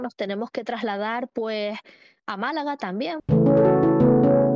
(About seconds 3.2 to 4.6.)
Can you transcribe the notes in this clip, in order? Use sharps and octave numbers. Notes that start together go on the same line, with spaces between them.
C#3 E3 A3
C#4
A4
F#4
E4
C#3 A3 B3
C#4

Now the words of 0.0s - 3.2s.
Nos tenemos que trasladar pues a Málaga también.